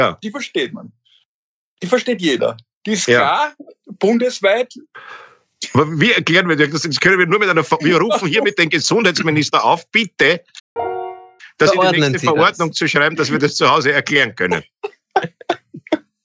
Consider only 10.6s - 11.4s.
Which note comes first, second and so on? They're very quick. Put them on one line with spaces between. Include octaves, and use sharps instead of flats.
A#4 F5 F#4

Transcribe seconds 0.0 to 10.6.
ja. Die versteht man. Die versteht jeder. Die ist ja. klar, bundesweit aber wie erklären wir das? Das können wir nur mit einer, wir rufen hier mit dem Gesundheitsminister auf, bitte,